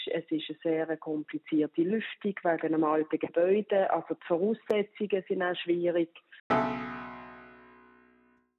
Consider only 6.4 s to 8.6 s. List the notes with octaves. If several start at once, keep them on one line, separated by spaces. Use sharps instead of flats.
B1 C#3 A4 E5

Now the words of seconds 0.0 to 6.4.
Es ist eine sehr komplizierte Lüftung wegen einem alten Gebäude. Also die Voraussetzungen sind auch schwierig.